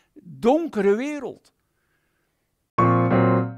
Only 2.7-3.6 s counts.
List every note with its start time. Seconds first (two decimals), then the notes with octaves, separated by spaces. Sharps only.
2.78 A#2 F3 C4 C#6
3.10 A#2 F#3 C4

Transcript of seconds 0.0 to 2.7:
donkere wereld.